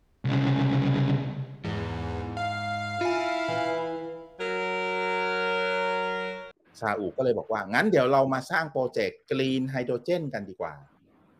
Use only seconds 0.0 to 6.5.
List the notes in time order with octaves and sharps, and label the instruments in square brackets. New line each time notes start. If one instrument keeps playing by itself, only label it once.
[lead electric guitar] C2 C#3
[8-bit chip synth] E2 [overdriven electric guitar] G#2
[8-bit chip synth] F5
[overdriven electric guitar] E4 [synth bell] F4 G#5
[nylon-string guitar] E3
[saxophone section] F#3 A#4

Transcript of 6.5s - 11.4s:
ซาอุก็เลยบอกว่า งั้นเดี๋ยวเรามาสร้างโปรเจกต์ green hydrogen กันดีกว่า